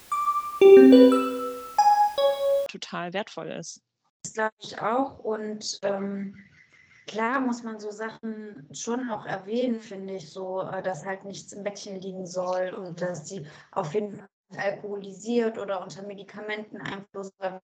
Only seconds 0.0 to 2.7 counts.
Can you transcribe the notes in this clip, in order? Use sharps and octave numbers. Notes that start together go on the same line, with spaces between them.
D6
G4
C4
B4
E6
G#5
C#5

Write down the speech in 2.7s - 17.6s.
total wertvoll ist. Das glaube ich auch. Und ähm, klar muss man so Sachen schon auch erwähnen, finde ich, so, äh, dass halt nichts im Bettchen liegen soll und dass sie auf jeden Fall alkoholisiert oder unter Medikamenteneinfluss beim